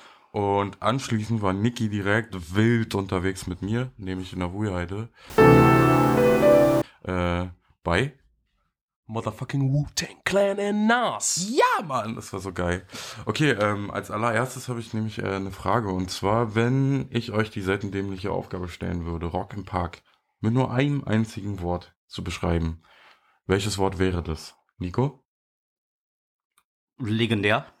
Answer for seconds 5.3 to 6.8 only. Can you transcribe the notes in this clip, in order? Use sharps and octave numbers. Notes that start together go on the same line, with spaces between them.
D2 C3 E3 A4
B4
D5